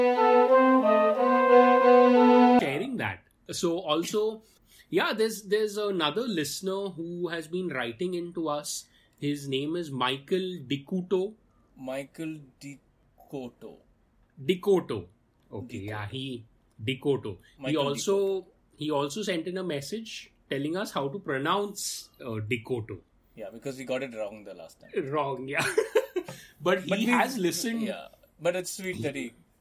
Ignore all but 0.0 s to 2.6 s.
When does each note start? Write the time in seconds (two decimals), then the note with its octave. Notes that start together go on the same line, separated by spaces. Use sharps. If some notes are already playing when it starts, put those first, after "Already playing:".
Already playing: B3
0.17 A4
0.49 C4 C5
0.82 A3 D#5
1.15 B3 C5
1.49 B3
1.82 B3
2.15 A4